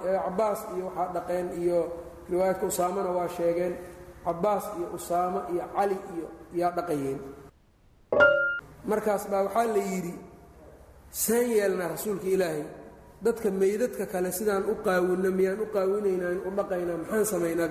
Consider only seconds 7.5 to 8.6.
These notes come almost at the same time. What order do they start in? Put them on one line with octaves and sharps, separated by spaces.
C#5 D5 F6